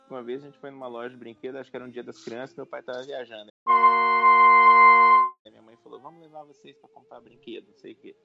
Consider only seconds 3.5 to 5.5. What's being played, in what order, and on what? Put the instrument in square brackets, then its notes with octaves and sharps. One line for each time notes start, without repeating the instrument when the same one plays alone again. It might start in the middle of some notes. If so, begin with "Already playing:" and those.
[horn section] A#3 F#4 C6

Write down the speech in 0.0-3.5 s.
Uma vez a gente foi numa loja de brinquedo, acho que era um dia das crianças, meu pai tava viajando.